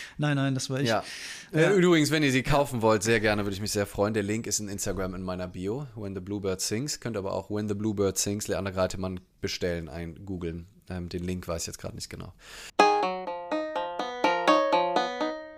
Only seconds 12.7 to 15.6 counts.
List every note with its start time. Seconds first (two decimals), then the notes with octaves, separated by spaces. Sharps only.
12.79 D#3 G#4
13.03 F#3
13.27 F3
13.52 D#4
13.76 F3
13.99 B3
14.24 F3 A#4
14.47 D#4 C#5
14.72 F3
14.96 B3
15.21 D#4